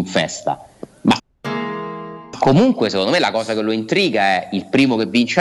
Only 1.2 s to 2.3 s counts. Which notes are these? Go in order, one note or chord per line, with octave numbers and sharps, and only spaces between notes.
E3 G#3 A#3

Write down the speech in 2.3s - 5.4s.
comunque, secondo me, la cosa che lo intriga è il primo che vince